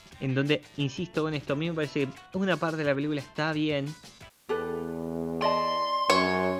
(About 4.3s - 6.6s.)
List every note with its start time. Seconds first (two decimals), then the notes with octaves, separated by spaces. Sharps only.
4.49 E2 G4 A4 B4
5.42 D5 D#5 A5 C6
6.10 F#2 C#5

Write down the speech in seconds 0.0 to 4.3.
En donde, insisto con esto, a mí me parece que una parte de la película está bien.